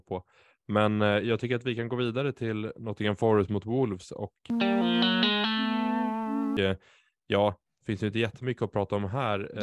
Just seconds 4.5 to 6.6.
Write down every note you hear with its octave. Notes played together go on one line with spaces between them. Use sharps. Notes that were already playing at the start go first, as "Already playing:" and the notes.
Already playing: A#3
G3
F3
F#3
G#3
A3
C4
B3
C#4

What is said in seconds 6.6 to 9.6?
eh, ja, finns ju inte jättemycket att prata om här.